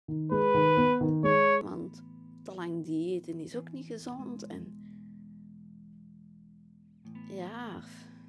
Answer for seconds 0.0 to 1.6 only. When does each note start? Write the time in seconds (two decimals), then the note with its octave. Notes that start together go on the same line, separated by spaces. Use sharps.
0.08 D#3
0.31 G#3 B4
0.54 D#3
0.77 B3
1.01 D#3
1.24 G#3 C#5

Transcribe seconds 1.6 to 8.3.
Want lang diëten is ook niet gezond. En ja,